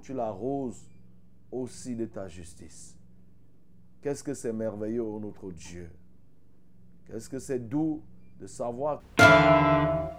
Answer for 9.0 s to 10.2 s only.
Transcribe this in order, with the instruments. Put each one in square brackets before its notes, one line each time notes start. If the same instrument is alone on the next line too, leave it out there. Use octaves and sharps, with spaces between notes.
[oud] D#2 E3 E4 [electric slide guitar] D3 [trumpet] E5 [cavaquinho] F5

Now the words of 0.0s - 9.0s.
tu l'arroses aussi de ta justice. Qu'est-ce que c'est merveilleux, notre Dieu. Qu'est-ce que c'est doux de savoir